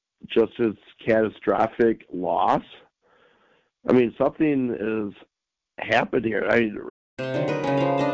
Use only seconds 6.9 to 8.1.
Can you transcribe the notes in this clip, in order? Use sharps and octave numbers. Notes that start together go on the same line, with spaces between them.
C3 C6
D3 D#3 F#3
A#4 B4 D#5
C#3 C#4
F3 F5
D4 D#5 A5